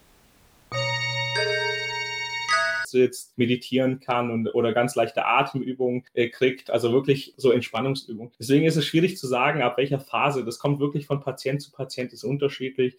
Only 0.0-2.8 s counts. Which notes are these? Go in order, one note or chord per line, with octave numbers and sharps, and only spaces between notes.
B2 C#5 A#5 A#6 C#7
G#4 A4 D#5 G6
E5 D#6 F#6 G#6 B6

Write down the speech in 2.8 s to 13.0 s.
sitzt, meditieren kann und oder ganz leichte Atemübungen äh, kriegt, also wirklich so Entspannungsübungen. Deswegen ist es schwierig zu sagen, ab welcher Phase. Das kommt wirklich von Patient zu Patient, ist unterschiedlich unterschiedlich.